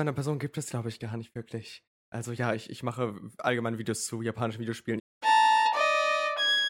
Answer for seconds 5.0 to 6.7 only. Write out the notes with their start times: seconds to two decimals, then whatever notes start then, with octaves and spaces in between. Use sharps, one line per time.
5.24 A5 A#5
5.74 D5 D#5
6.39 G#6